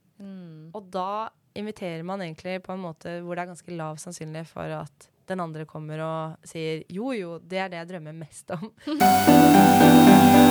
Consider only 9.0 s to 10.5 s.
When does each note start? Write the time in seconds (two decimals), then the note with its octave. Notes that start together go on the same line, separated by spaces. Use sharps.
9.01 G2 F#5
9.27 E3 B3 D4
9.54 G2 G5
9.80 E3 B3 D4 G5
10.07 G2 G5
10.34 B3 D4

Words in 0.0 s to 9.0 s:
Mm. Og da inviterer man egentlig på en måte hvor det er ganske lav sannsynlighet for at den andre kommer og sier jo, jo, det er det jeg drømmer mest om